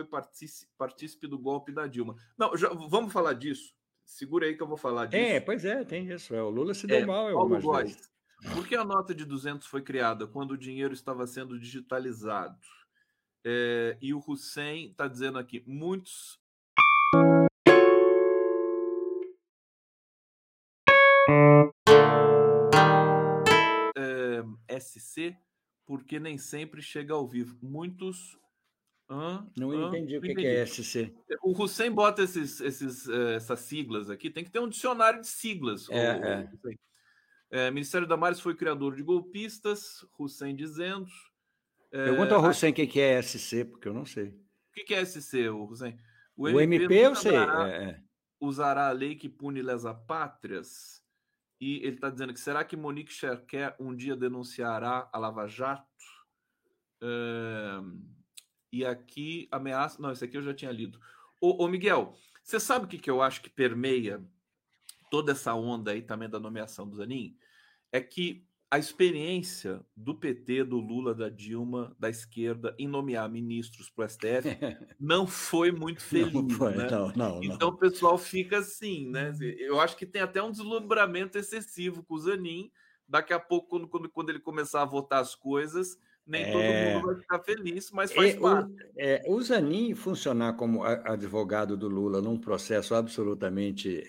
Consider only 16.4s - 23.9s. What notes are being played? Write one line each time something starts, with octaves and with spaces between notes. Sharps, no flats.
C#6 D6
E3 C#4
F4 F#4 A4 C#5
C#5
D3
A#2 D3 A3
D#3 G3
E4 A4